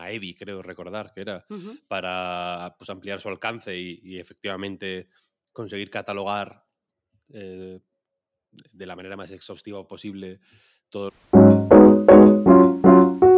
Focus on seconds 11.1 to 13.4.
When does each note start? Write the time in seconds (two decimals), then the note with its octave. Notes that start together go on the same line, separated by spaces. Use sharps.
11.33 G#2 F#3 C#4 F#4
11.71 G#3 B3 D#4 F#4 C#5
12.08 G#3 B3 D#4 F#4 C#5
12.46 F#3 C#4 F4
12.84 F#3 C#4 F4
13.22 F#4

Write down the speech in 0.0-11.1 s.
AEBI, creo recordar que era, para pues, ampliar su alcance y, efectivamente conseguir catalogar eh, de la manera más exhaustiva posible todos